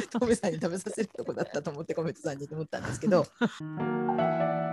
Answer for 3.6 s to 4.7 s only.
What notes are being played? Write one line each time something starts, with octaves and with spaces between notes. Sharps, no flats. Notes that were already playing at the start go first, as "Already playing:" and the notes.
Already playing: D#3
F#3 A#3
G5
E3 E5 F#5
D5 E5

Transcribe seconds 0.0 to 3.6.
コメさんに食べさせるとこだったと思ってコメさんにと思ったんですけど。